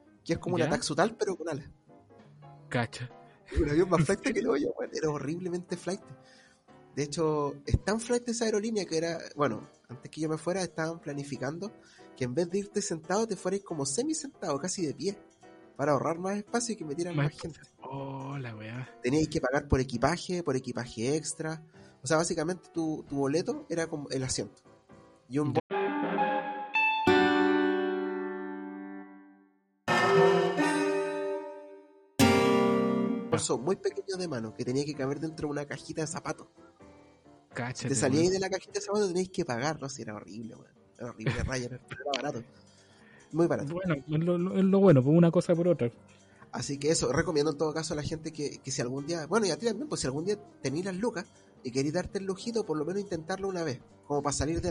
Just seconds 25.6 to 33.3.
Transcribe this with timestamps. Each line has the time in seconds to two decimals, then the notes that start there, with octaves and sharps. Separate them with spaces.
25.71 G3 G4 G#5
25.88 D4
26.02 F3 F#3 G#3 G4 C5
26.18 D4 C5 G#5
26.75 A5
27.07 G3 D4 F#4
29.88 A2 F3 G3
30.14 E3 F3
30.57 D4 D#4 G4
32.19 C3 G3 A#3